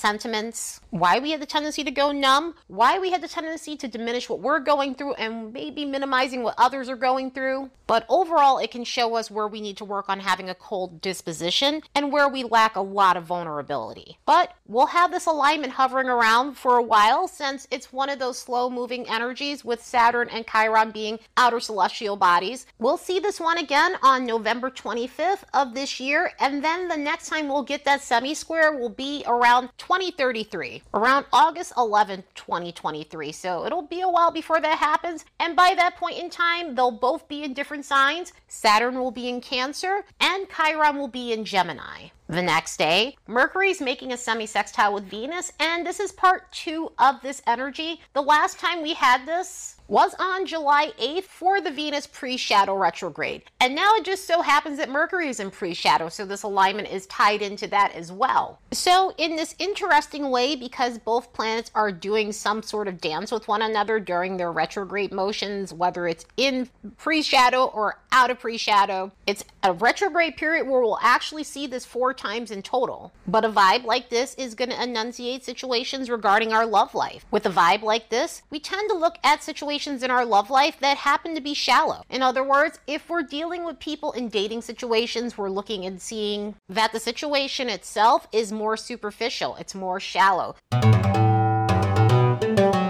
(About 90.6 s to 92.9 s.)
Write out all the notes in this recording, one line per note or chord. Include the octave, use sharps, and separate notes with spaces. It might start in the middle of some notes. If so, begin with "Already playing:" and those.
B2
A2
F#2
G2
A2
F#2
G2
A2
B2
A3
G3
F#3